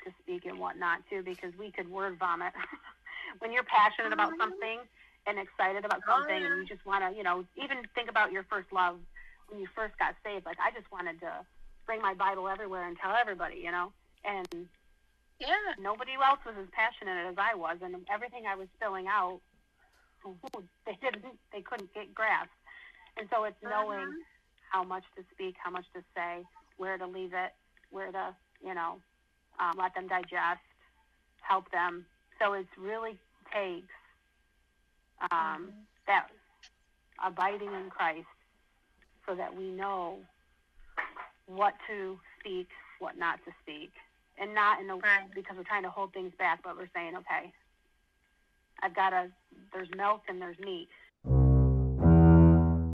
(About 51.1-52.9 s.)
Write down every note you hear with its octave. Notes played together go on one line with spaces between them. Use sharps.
C2
E2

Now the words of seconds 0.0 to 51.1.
to speak and what not to, because we could word vomit. when you're passionate about Mhm. something and excited about Oh, something, and you just want to, you know, even think about your first love when you first got saved. Like, I just wanted to bring my Bible everywhere and tell everybody, you know, and yeah nobody else was as passionate as I was, and everything I was spilling out, they didn't, they couldn't get grasp. And so it's knowing Mhm. how much to speak, how much to say, where to leave it, where to, you know, um, let them digest, help them. So it really takes um, Mhm. that abiding in Christ so that we know what to speak, what not to speak. And not in a Right. because we're trying to hold things back, but we're saying, okay, I've got to, there's milk and there's meat,